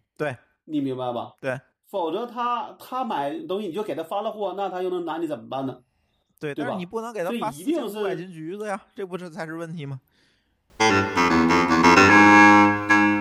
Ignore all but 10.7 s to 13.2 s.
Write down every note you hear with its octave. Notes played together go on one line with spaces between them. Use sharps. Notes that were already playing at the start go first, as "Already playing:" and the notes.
A2
G2
F2
E2
F2
E2
F2
G2
G#2
G#2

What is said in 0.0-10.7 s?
对，你明白吧？对，否则他他买东西你就给他发了货，那他又能拿你怎么办呢？对，对吧？你不能给他发一定是百斤橘子呀，这不是才是问题吗？